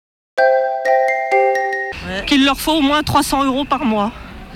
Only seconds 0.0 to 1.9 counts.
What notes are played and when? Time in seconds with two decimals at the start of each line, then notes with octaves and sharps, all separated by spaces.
0.38 C5 E5 G5 G6
0.85 C5 E5 G5 A#6
1.08 C7
1.32 G4 C5 G5 C7
1.55 A#6
1.73 A#6